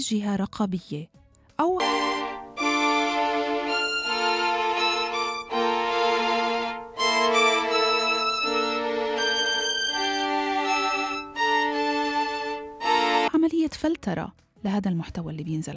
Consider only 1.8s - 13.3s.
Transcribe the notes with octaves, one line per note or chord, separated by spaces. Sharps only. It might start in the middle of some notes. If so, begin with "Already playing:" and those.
Already playing: A#3 D4 G4 C6
D4 F4 A4 D6
F6
A#3 F4 A4
E6
D6
A#3 F4 A4 G5
F5
A#3 E4 A4 C6
D6
E6
A#3 D4 A4
G6
D4 G4
E6
D4 A4 A#5
A5
A#3 D4 F4 A4 A#5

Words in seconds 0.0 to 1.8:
جهة رقابية أو